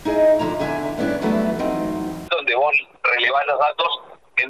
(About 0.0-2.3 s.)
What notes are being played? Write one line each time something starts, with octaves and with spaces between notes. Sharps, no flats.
D#4 E4 G#4 D#5
D3 F3 E4 A#5
E2 D3 E5 G#5
G2 B3 C#4 D4 E4
E3 F#3 G3 A3 B3 E4
E3 F#3 C4 D#4